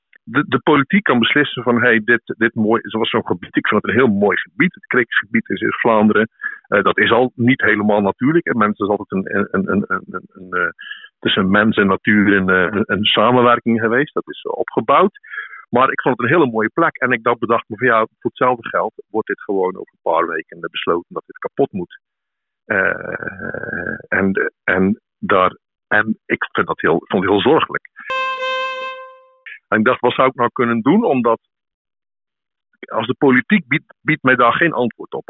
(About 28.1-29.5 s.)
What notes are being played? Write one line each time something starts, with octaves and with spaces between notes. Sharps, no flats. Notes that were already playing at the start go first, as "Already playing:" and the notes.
Already playing: C5
C5